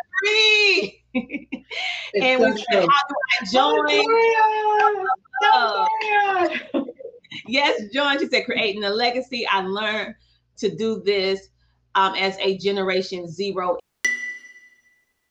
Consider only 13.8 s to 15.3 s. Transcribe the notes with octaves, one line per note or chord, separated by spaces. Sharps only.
B6